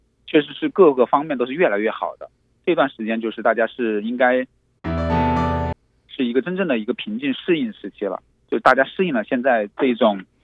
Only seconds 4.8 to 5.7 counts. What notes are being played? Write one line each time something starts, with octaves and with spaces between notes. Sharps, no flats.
E2 E4 E5
D5
C3 E3 B3 A4 A5
E2 D5 D6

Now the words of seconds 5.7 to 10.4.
是一个真正的一个平静适应时期了，就大家适应了现在这种